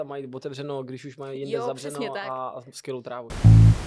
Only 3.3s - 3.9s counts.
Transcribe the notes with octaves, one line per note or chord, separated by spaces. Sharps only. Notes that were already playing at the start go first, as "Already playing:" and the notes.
A1